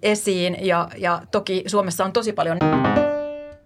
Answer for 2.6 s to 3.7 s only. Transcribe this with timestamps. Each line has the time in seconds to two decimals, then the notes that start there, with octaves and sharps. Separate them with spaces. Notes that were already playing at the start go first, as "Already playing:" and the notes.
2.61 D#3
2.73 C3
2.84 G#2
2.96 D4